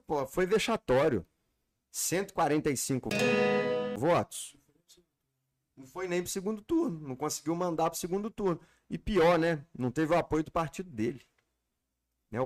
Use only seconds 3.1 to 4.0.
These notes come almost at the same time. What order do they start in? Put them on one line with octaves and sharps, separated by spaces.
G#3 D#3 B3